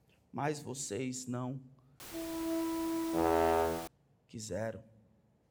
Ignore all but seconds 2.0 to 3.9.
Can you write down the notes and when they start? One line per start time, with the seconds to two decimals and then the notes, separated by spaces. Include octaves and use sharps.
2.14 E4
3.13 E2